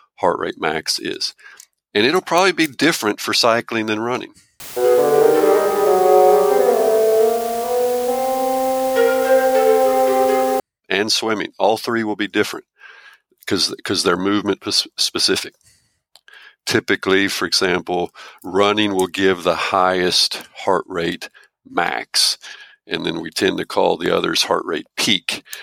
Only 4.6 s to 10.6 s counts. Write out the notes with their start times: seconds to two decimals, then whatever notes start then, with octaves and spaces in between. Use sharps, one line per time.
4.76 B2
4.84 G#4
4.98 D3
5.13 G4
5.20 D#3
5.34 A4
5.42 G3 G#4
5.54 G#3
5.65 G3
5.86 F#3
6.31 G3
6.50 C4
6.58 B3
6.66 A#3
6.74 A3
7.19 A#3
7.63 B3
8.08 C4
8.96 A#4
9.25 C5
9.55 A4
9.84 G#4
10.07 G4
10.28 G#4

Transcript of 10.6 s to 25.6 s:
and swimming. All three will be different because they're movement specific typically, for example, running will give the highest heart rate max. And then we tend to call the others heart rate peak.